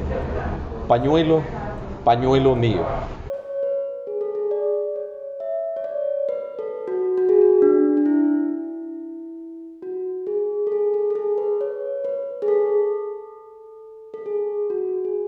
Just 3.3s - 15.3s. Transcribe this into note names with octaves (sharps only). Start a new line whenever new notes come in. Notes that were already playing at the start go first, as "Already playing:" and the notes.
Already playing: C#5
B4
G#4
A4
G#4
D5
C#5
E5
C#5
D5
B4
A4
F#4
F#4
G#4
F#4
D4
D4
E4
F#4
G#4
A4
G#4
A4
A4
G#4
B4
C#5
B4
G#4
A4
A4
G#4
F#4
G#4